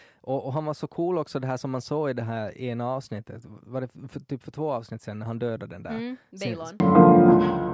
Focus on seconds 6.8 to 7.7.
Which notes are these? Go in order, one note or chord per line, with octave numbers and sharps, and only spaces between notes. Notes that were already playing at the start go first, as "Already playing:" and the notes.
Already playing: F#2 D3 F3 B5 C6
D3 F3 A#3
C#2